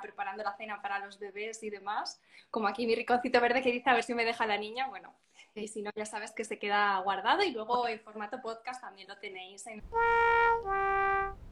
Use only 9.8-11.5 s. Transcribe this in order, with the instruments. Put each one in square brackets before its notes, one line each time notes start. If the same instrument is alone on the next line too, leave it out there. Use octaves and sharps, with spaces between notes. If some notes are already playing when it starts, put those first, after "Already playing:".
[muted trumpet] A#4
G4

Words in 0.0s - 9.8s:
preparando la cena para los bebés y demás. Como aquí mi riconcito verde que dice a ver si me deja la niña, bueno. Y si no, ya sabes que se queda guardado y luego en formato podcast también lo tenéis en